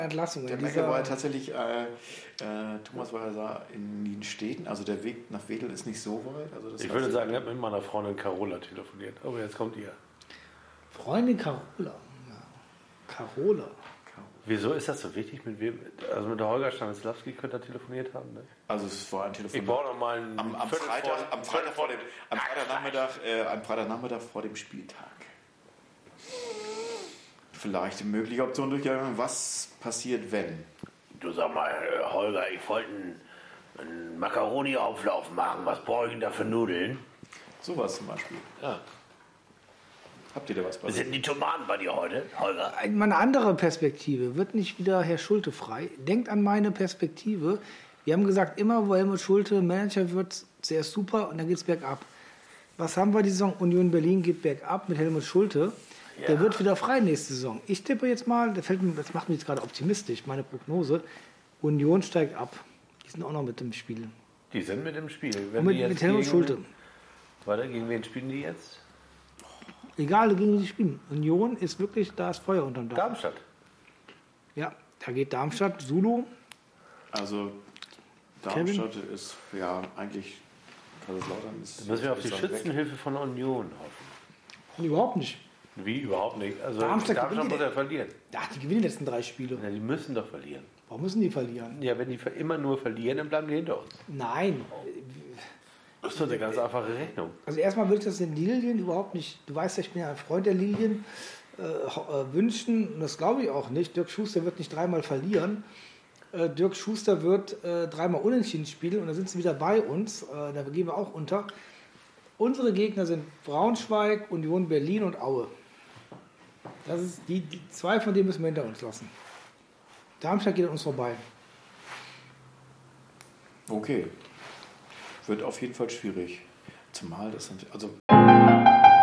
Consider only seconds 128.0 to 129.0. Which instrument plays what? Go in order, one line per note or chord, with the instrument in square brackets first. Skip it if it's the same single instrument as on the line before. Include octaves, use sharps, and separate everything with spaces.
[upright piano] A#2 G#3 C4 G#5
G5
F5
G5
G5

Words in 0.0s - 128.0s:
Entlassung. Der dieser- war tatsächlich, äh, äh, Thomas war ja da in den Städten, also der Weg nach Wedel ist nicht so weit. Also das Ich würde sagen, ich habe mit meiner Freundin Carola telefoniert. Aber jetzt kommt ihr. Freundin Carola. Ja. Carola. Wieso ist das so wichtig? Mit wem? Also mit der Holger Stanislawski könnt ihr telefoniert haben, ne? Also es war ein Telefon. Ich brauche noch mal einen am, am Freitag, vor- am Freitag vor dem, am Freitagnachmittag, äh, am Freitagnachmittag vor dem Spieltag. Vielleicht eine mögliche Option durchgegangen. Was passiert, wenn? Du sag mal, äh, Holger, ich wollte einen, einen Macaroni-Auflauf machen. Was brauche ich denn da für Nudeln? Sowas zum Beispiel. Ja. Habt ihr da was bei? Sind die Tomaten bei dir heute, Holger? Mal eine andere Perspektive. Wird nicht wieder Herr Schulte frei? Denkt an meine Perspektive. Wir haben gesagt, immer wo Helmut Schulte Manager wird, zuerst super und dann geht es bergab. Was haben wir die Saison? Union Berlin geht bergab mit Helmut Schulte. Der Ja. wird wieder frei nächste Saison. Ich tippe jetzt mal, das, fällt mir, das macht mich jetzt gerade optimistisch, meine Prognose. Union steigt ab. Die sind auch noch mit im Spiel. Die sind mit im Spiel. Wenn Und mit, die jetzt mit Helmut gegen- Schulte. Warte, gegen wen spielen die jetzt? Egal, gegen die spielen. Union ist wirklich, da ist Feuer unterm Dach. Darmstadt. Ja, da geht Darmstadt, Zulu. Also Darmstadt ist ja eigentlich Kaiserslautern ist. Da müssen wir auf die weg. Schützenhilfe von Union hoffen. Überhaupt nicht. Wie überhaupt nicht. Also Darmstadt Darmstadt, muss ja verlieren. Ach, die gewinnen die letzten drei Spiele. Ja, die müssen doch verlieren. Warum müssen die verlieren? Ja, wenn die immer nur verlieren, dann bleiben die hinter uns. Nein. Das ist doch eine ganz einfache Rechnung. Also erstmal will ich das den Lilien überhaupt nicht, du weißt ja, ich bin ja ein Freund der Lilien, äh, äh, wünschen, und das glaube ich auch nicht, Dirk Schuster wird nicht dreimal verlieren. Äh, Dirk Schuster wird äh, dreimal unentschieden spielen und dann sind sie wieder bei uns. Äh, da gehen wir auch unter. Unsere Gegner sind Braunschweig, Union Berlin und Aue. Das ist die, die zwei von denen müssen wir hinter uns lassen. Darmstadt geht an uns vorbei. Okay. Wird auf jeden Fall schwierig. Zumal das sind, also